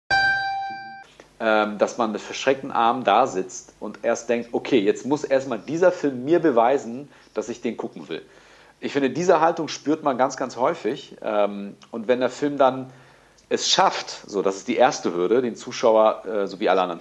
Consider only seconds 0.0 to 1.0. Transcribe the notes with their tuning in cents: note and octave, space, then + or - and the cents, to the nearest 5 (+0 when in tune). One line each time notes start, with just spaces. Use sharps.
G5 +0